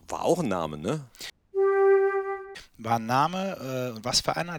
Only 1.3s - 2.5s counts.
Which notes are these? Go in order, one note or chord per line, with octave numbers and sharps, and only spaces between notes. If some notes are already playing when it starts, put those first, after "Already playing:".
G4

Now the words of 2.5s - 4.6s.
War ein Name, äh, was für einer?